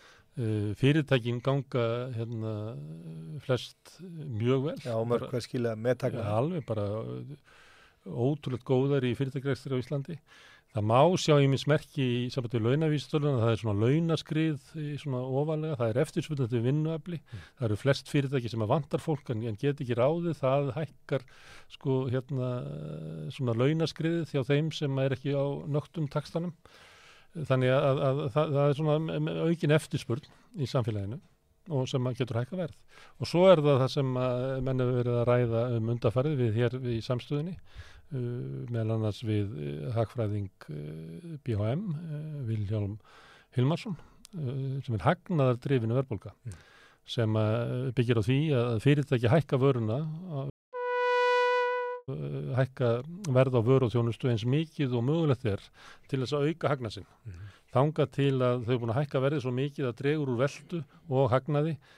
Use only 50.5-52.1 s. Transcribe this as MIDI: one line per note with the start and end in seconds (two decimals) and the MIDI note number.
50.75 51.97 71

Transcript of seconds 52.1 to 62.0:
hækka verð á vöru og þjónustu eins mikið og mögulegt er til þess að auka hagna sinn. Mm þanga til að þau er búin að hækka verðið svo mikið að dregur úr veldu og hagnaði